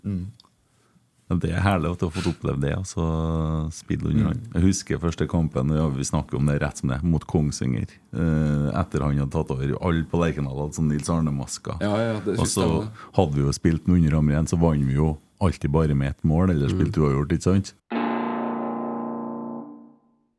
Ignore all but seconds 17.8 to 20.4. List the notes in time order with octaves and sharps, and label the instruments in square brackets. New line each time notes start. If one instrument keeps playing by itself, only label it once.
[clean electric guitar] A#2 D3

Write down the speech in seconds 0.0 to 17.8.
Mm. Det er herlig at du har fått oppleve det. Altså, spille under Mm. han. Jeg husker første kampen, ja, vi snakker om det rett som det, mot Kongsvinger. Eh, etter han hadde tatt over. Alle på Lerkendal hadde sånn Nils Arne-masker. Ja, ja, og så hadde vi jo spilt med under ham igjen, så vant vi jo alltid bare med ett mål, eller spilte uavgjort, ikke sant?